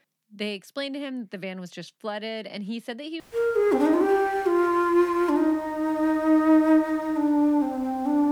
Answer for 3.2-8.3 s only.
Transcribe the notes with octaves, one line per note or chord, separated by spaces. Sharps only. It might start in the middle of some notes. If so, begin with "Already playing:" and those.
A#4
G#4
C4
D4
D#4
F4
G4
F4
D4
D#4
D4
C4
D4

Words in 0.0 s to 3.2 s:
They explained to him that the van was just flooded, and he said that he